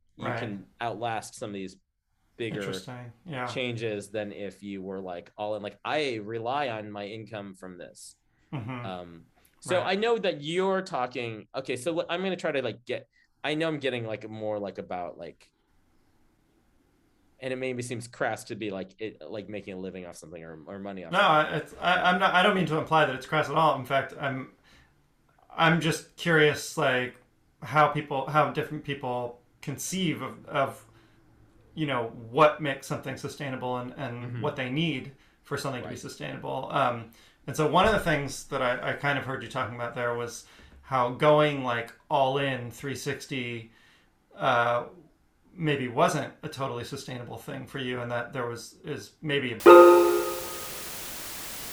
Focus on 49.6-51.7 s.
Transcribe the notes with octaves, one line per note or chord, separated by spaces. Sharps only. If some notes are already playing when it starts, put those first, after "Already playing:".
F4 G#4 A#4 C5 A5 D#6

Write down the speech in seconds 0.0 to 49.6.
you Right. can outlast some of these bigger Yeah. changes than if you were like all in. Like I rely on my income from this. Mhm. Um, so Right. I know that you're talking. Okay, so I'm gonna try to like get. I know I'm getting like more like about like, and it maybe seems crass to be like it like making a living off something or, or money off. No, I, it's, I, I'm not. I don't mean to imply that it's crass at all. In fact, I'm. I'm just curious, like how people, how different people conceive of, of you know, what makes something sustainable and, and what they need for something to be sustainable. Um, and so one of the things that I, I kind of heard you talking about there was how going like all in 360 uh, maybe wasn't a totally sustainable thing for you and that there was is maybe a